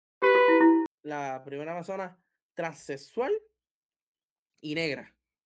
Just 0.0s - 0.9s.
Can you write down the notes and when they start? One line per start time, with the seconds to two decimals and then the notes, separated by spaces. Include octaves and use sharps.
0.22 G4 B4
0.35 F#4
0.48 E4
0.61 E4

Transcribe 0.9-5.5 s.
la primera amazona transexual y negra.